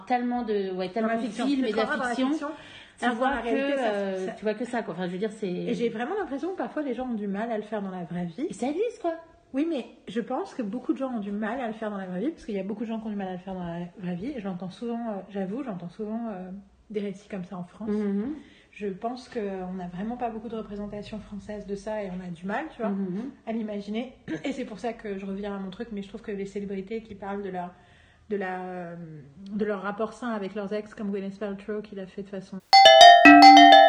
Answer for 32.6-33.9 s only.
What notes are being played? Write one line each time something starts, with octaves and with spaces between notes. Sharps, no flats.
G5
E5
F5
D4
G5
F5
E5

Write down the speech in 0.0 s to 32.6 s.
Tellement de, ouais, tellement de films et de trop rare dans la fiction, fiction. tu vois que réalité, euh, ça- tu vois que ça quoi. Enfin, je veux dire, c'est. Et j'ai vraiment l'impression que parfois les gens ont du mal à le faire dans la vraie vie. Et ça existe quoi. Oui, mais je pense que beaucoup de gens ont du mal à le faire dans la vraie vie, parce qu'il y a beaucoup de gens qui ont du mal à le faire dans la vraie vie. Et j'entends souvent, euh, j'avoue, j'entends souvent euh, des récits comme ça en France. Mhm. Je pense qu'on n'a vraiment pas beaucoup de représentation française de ça et on a du mal, tu vois, Mhm. à l'imaginer. Et c'est pour ça que je reviens à mon truc, mais je trouve que les célébrités qui parlent de leur, de la, de leur rapport sain avec leurs ex, comme Gwyneth Paltrow, qui l'a fait de façon